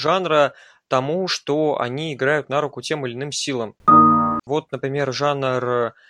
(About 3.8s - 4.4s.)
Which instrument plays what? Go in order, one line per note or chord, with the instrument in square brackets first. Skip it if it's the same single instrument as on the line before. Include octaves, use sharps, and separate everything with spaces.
[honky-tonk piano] G2 D#3 A#3 [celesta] D#6